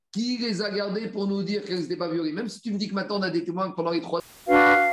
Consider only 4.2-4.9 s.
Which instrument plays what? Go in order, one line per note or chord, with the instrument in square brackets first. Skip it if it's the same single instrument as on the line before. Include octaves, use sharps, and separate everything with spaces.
[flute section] D4 F#4 B4 F5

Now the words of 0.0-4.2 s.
Qui les a gardés pour nous dire qu'elles n'étaient pas violées? Même si tu me dis que maintenant on a des témoins que pendant les trois